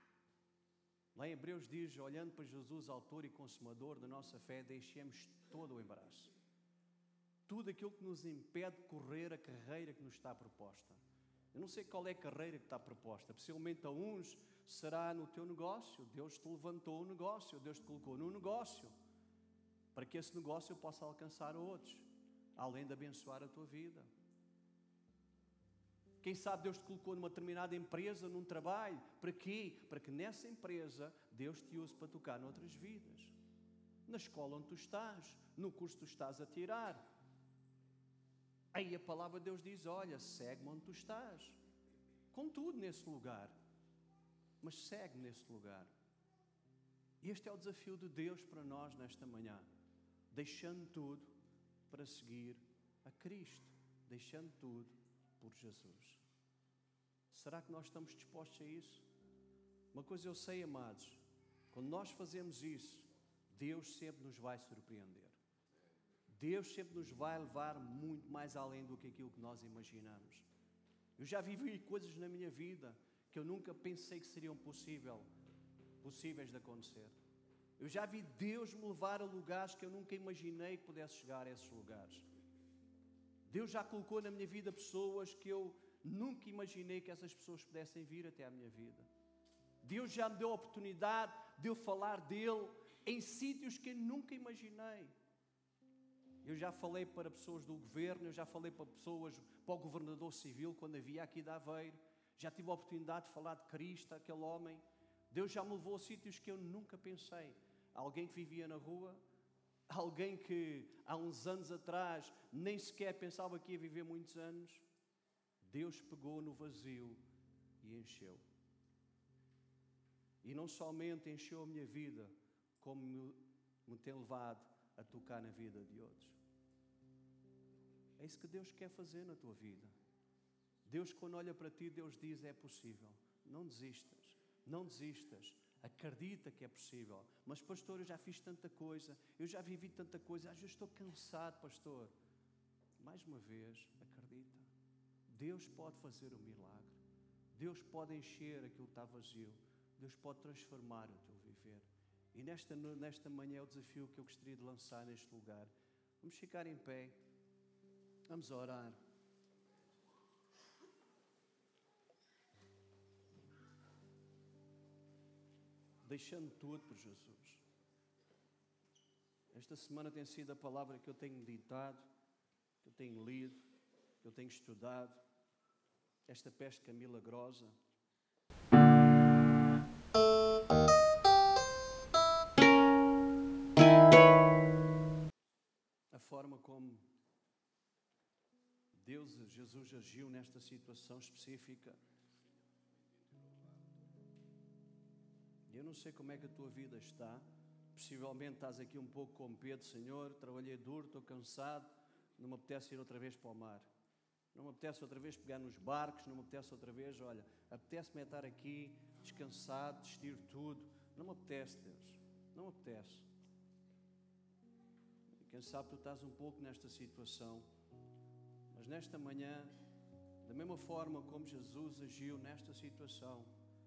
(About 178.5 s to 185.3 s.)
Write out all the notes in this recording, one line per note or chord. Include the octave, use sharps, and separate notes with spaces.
A#2 D3
A3
D#2
D#5
G4
C5
E4
C#4 A#4
D#3 E4 G#5
B4 C#5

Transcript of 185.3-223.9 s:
a forma como Deus, Jesus agiu nesta situação específica. Eu não sei como é que a tua vida está. Possivelmente estás aqui um pouco com Pedro, Senhor, trabalhei duro, estou cansado, não me apetece ir outra vez para o mar. Não me apetece outra vez pegar nos barcos, não me apetece outra vez, olha, apetece-me estar aqui descansado, desistir tudo. Não me apetece, Deus. Não me apetece. Quem sabe tu estás um pouco nesta situação, mas nesta manhã, da mesma forma como Jesus agiu nesta situação,